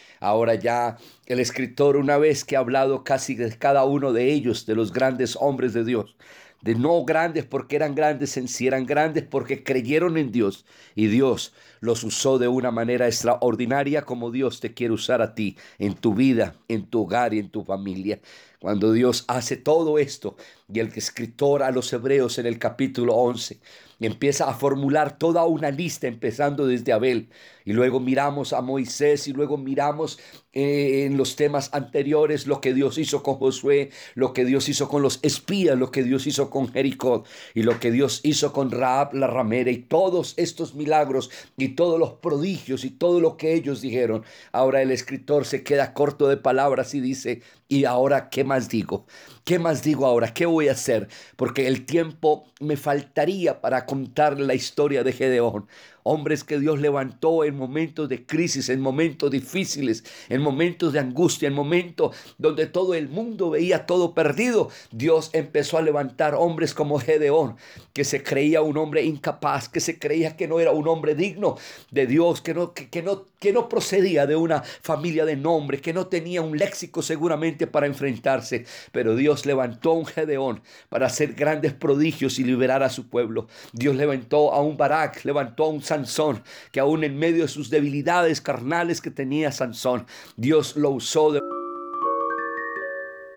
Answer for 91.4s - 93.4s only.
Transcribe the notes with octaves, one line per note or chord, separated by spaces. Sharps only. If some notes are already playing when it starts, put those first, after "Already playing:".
Already playing: D4 F4 C#5 E6
D6
D6
D6
E4 G4 A#4 C#5 C#6
D6
G6
A6
A#6
G4 A6
C#5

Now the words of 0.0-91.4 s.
Ahora ya el escritor, una vez que ha hablado casi de cada uno de ellos, de los grandes hombres de Dios, de no grandes porque eran grandes en sí, eran grandes porque creyeron en Dios y Dios los usó de una manera extraordinaria como Dios te quiere usar a ti en tu vida, en tu hogar y en tu familia. Cuando Dios hace todo esto y el escritor a los hebreos en el capítulo 11 empieza a formular toda una lista empezando desde Abel y luego miramos a Moisés y luego miramos eh, en los temas anteriores lo que Dios hizo con Josué, lo que Dios hizo con los espías, lo que Dios hizo con Jericó y lo que Dios hizo con Raab la ramera y todos estos milagros y todos los prodigios y todo lo que ellos dijeron. Ahora el escritor se queda corto de palabras y dice, ¿y ahora qué más digo? ¿Qué más digo ahora? ¿Qué voy a hacer? Porque el tiempo me faltaría para contar la historia de Gedeón hombres que Dios levantó en momentos de crisis, en momentos difíciles, en momentos de angustia, en momentos donde todo el mundo veía todo perdido. Dios empezó a levantar hombres como Gedeón, que se creía un hombre incapaz, que se creía que no era un hombre digno de Dios, que no, que, no, que no procedía de una familia de nombre, que no tenía un léxico seguramente para enfrentarse. Pero Dios levantó a un Gedeón para hacer grandes prodigios y liberar a su pueblo. Dios levantó a un Barak, levantó a un Sansón, que aún en medio de sus debilidades carnales que tenía Sansón, Dios lo usó de